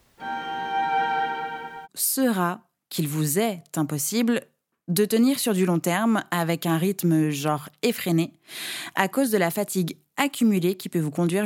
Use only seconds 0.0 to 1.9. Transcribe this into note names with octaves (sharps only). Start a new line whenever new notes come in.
A#4 G5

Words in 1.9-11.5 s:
sera, qu'il vous est impossible de tenir sur du long terme avec un rythme genre effréné à cause de la fatigue accumulée qui peut vous conduire